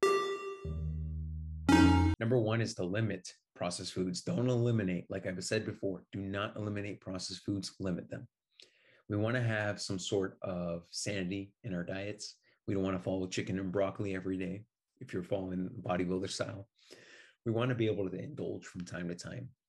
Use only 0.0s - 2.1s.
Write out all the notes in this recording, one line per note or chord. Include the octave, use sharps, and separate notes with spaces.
G4
D#2
F2 C#4 D#4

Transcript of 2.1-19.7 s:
Number one is to limit processed foods. Don't eliminate, like I've said before, do not eliminate processed foods, limit them. We want to have some sort of sanity in our diets. We don't want to follow chicken and broccoli every day if you're following bodybuilder style. We want to be able to indulge from time to time